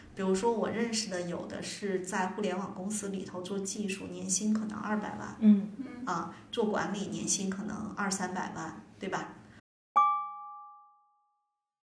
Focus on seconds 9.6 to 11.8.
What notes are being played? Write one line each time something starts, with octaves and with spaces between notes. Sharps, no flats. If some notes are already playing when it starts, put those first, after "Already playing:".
G#5 D6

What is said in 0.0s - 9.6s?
比如说我认识的有的是在互联网公司里头做技术，年薪可能二百万嗯嗯啊，做管理年薪可能二三百万，对吧？